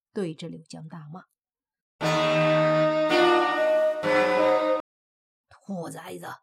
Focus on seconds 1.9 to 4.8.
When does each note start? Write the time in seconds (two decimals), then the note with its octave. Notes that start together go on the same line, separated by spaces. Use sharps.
2.01 D#2 A3 B3 D#4
3.09 A#3 D4 F4 F#4
3.56 D#5
4.03 G2 F#3 B3 C5
4.37 D#4